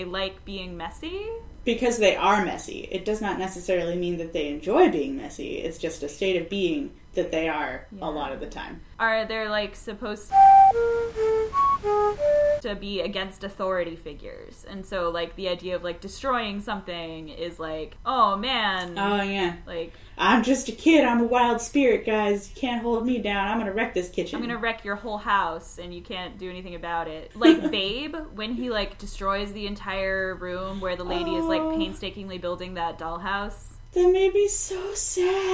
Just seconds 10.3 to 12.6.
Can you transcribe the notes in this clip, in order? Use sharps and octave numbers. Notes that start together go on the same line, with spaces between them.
G5
A#4
A4
C#6
G#4
D5